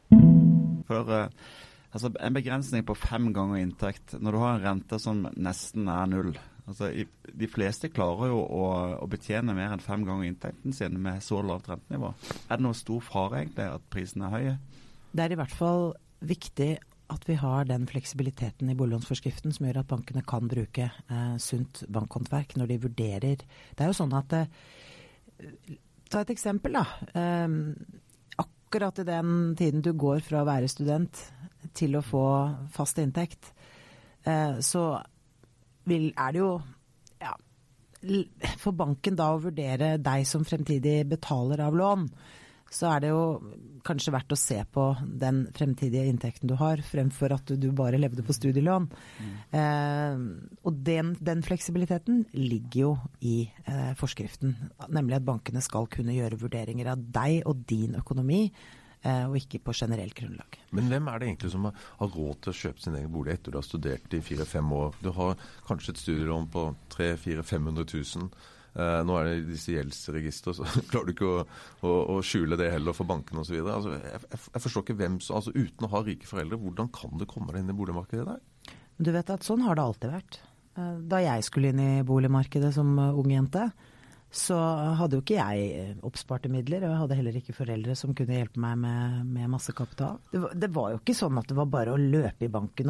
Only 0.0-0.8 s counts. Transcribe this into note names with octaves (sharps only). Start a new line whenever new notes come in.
D#3 E3 A3 B3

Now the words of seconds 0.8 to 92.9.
For altså, en begrensning på fem ganger inntekt, når du har en rente som nesten er null altså De fleste klarer jo å, å betjene mer enn fem ganger inntekten sin med så lavt rentenivå. Er det noe stor fare egentlig at prisene er høye? Det er i hvert fall viktig at vi har den fleksibiliteten i boliglånsforskriften som gjør at bankene kan bruke eh, sunt bankhåndverk når de vurderer Det er jo sånn at eh, Ta et eksempel, da. Eh, akkurat i den tiden du går fra å være student til å få fast inntekt, eh, så vil, er det jo ja, for banken da å vurdere deg som fremtidig betaler av lån, så er det jo kanskje verdt å se på den fremtidige inntekten du har, fremfor at du bare levde på studielån. Mm. Eh, og den, den, fleksibiliteten ligger jo i eh, forskriften, nemlig at bankene skal kunne gjøre vurderinger av deg og din økonomi og ikke på generelt grunnlag. Men hvem er det egentlig som har, råd til å kjøpe sin egen bolig etter du har studert i fire-fem år? Du har kanskje et studielån på 300 500 000. Eh, nå er det disse gjeldsregistrene, så klarer du ikke å, å, å skjule det heller for bankene osv. Altså, jeg, jeg forstår ikke hvem som altså Uten å ha rike foreldre, hvordan kan du komme deg inn i boligmarkedet der? Du vet at sånn har det alltid vært. Eh, da jeg skulle inn i boligmarkedet som ung jente, så hadde jo ikke jeg eh, oppsparte midler, og jeg hadde heller ikke foreldre som kunne hjelpe meg med, med masse kapital. Det var, det var, jo ikke sånn at det var bare å løpe i banken